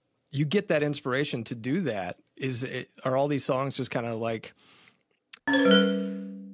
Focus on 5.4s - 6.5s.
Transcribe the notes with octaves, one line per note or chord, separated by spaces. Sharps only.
C#4
C5
B4
G3
A#4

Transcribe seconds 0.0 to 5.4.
you get that inspiration to do that, is it, are all these songs just kind of like